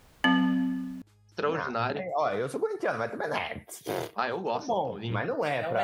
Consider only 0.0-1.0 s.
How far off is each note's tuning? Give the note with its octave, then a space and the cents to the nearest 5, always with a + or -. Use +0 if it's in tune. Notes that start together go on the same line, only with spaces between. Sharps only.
F#3 +0 C4 -20 F5 +0